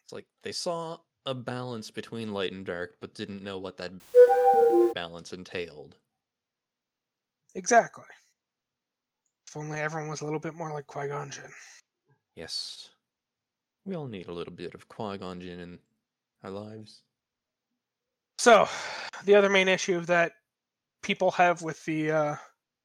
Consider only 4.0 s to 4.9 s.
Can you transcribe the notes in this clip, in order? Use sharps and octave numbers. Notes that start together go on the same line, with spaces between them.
B4
G5
A#4
F4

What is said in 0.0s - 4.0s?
It's like they saw a balance between light and dark, but didn't know what that